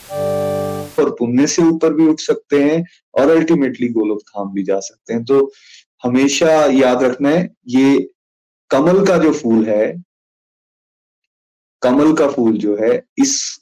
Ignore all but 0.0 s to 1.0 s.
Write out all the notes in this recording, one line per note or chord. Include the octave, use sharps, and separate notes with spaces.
G2 D3 D5 G5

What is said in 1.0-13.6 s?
और पुण्य से ऊपर भी उठ सकते हैं और अल्टीमेटली गोलोक धाम भी जा सकते हैं। तो हमेशा याद रखना है, ये कमल का जो फूल है कमल का फूल जो है इस